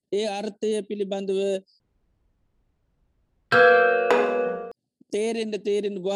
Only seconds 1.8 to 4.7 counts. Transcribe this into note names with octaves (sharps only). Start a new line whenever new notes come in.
F#3 A#3 B4 E6 G6 G#6
G#3 B3